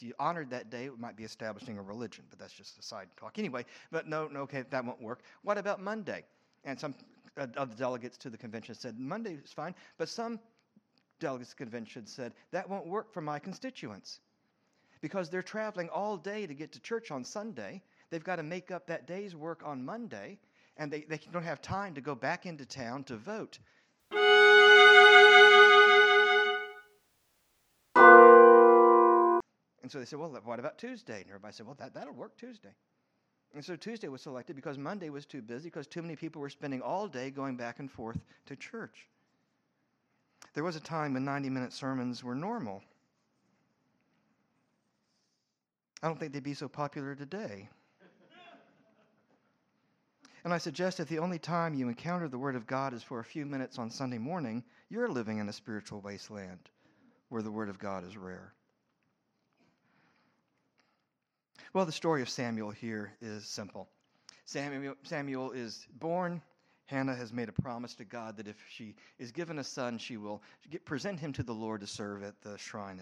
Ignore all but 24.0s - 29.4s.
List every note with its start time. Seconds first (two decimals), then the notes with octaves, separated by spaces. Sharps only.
24.15 G#4 F#5
27.96 A#3 F4 G4 B4